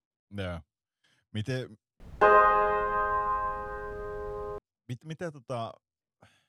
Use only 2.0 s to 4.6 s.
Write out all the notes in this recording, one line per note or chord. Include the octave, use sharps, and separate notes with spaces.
G#3 C5 D#5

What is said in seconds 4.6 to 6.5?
mit, mitä tota,